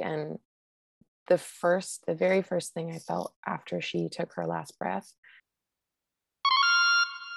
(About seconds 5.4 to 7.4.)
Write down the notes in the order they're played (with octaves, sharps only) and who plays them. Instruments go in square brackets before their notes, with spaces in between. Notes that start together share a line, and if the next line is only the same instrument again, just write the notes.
[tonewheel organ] C#6
C6
C#6
F6